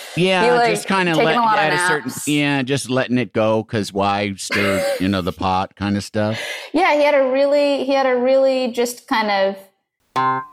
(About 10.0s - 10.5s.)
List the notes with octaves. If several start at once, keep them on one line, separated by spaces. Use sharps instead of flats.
C3